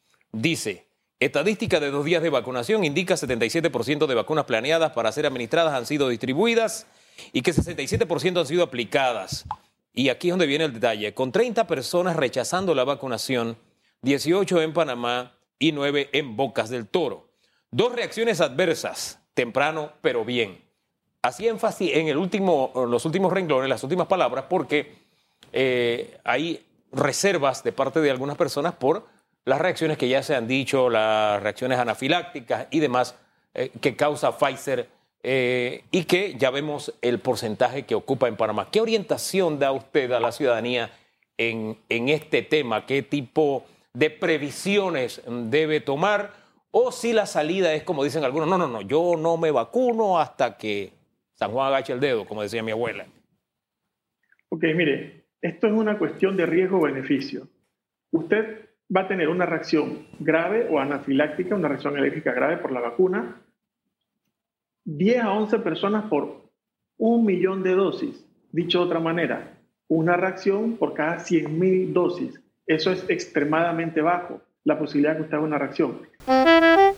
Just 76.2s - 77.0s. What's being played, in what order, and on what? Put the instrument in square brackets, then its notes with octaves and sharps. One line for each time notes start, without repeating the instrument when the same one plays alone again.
[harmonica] C4
E4
E4
G4